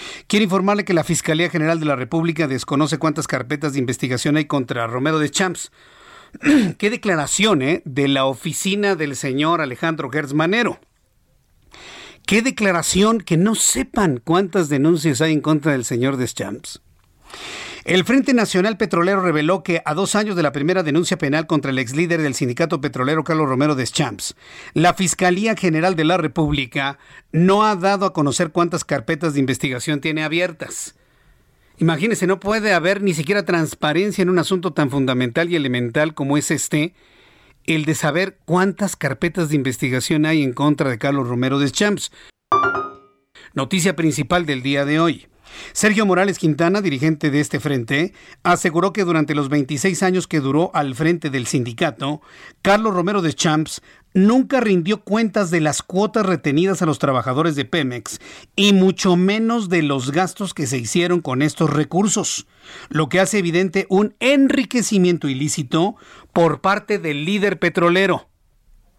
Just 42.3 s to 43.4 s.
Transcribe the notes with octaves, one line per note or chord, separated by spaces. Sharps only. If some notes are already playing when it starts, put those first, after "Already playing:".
D6
F6
D#6